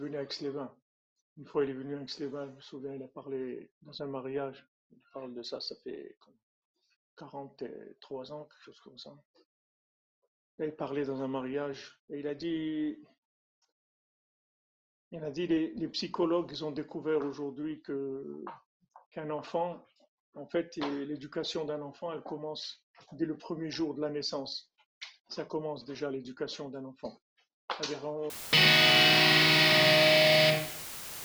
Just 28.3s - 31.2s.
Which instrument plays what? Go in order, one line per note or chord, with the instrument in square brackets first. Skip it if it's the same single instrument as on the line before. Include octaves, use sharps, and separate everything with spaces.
[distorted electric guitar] D#3 F#4